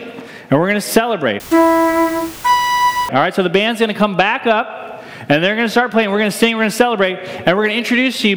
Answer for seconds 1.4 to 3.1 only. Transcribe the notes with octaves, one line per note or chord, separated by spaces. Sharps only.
E4
B5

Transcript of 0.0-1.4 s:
And we're going to celebrate.